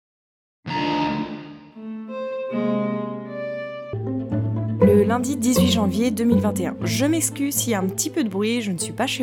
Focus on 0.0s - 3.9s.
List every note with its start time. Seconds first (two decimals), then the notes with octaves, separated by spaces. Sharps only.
0.67 D2 D3 D#3 F3 A#5
1.74 A3
2.10 C5
2.49 C3 G#3 A#3
3.28 D5